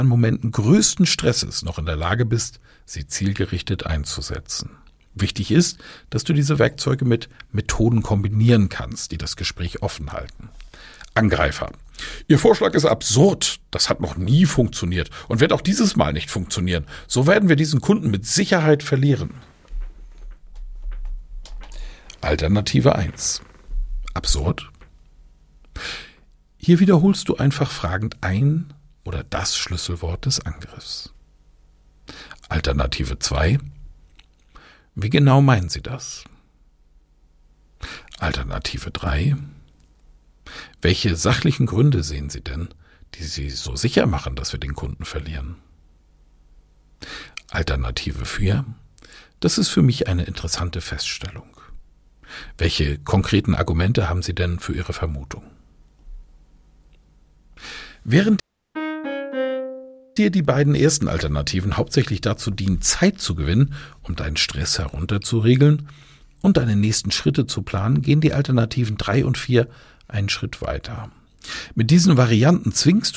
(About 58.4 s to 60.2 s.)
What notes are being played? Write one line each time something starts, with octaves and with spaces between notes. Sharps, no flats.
D#4
C#4
C4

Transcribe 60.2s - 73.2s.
dir die beiden ersten Alternativen hauptsächlich dazu dienen, Zeit zu gewinnen, um deinen Stress herunterzuregeln und deine nächsten Schritte zu planen, gehen die Alternativen drei und vier einen Schritt weiter. Mit diesen Varianten zwingst